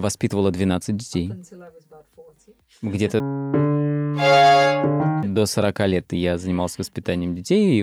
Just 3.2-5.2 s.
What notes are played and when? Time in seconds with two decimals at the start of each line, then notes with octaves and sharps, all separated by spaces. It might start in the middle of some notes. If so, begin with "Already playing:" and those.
Already playing: C#3
3.54 D3
4.19 G#4 C#5 F5
4.84 D3
5.00 D#3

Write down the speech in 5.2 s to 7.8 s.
до 40 лет я занимался воспитанием детей